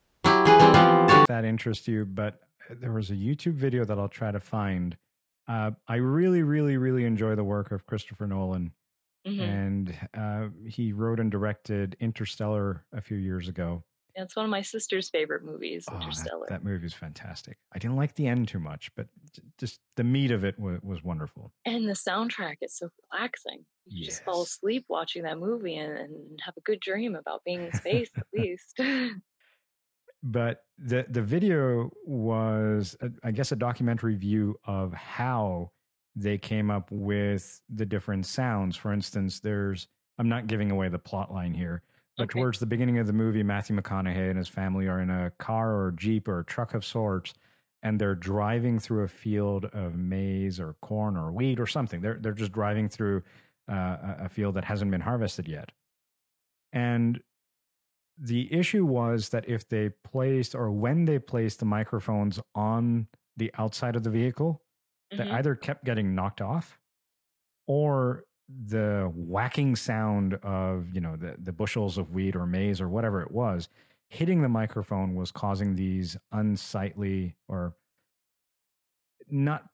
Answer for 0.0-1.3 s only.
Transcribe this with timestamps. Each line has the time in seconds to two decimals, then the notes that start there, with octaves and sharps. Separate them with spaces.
0.24 F#3 E4 G4
0.45 E3 G#4 B4
0.59 E3 G3 C4 E4
0.74 E3 F3 B3 C4 F4 G4
1.08 D3 G3 F#4 C#5 A5